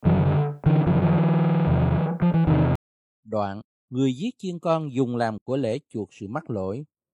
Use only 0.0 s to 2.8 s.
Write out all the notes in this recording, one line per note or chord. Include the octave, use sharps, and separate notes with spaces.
F#2 C#3 E3 F#3
D#3
D3
D3 E3
F#2 C#3 F3
E3
D#3 F3
E2 C3
F3
E3
E2 C3 D#3